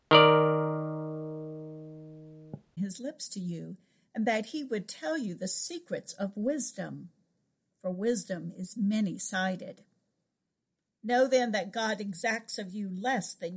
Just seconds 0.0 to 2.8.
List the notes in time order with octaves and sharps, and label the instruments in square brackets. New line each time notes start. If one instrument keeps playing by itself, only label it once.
[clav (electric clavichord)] D#3 A#4 D5